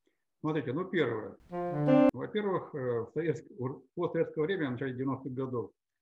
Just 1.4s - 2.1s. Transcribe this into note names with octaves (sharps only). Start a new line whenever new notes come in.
F3
D3
C4 D4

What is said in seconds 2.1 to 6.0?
Во-первых, э, в советское время, в начале 90-х годов,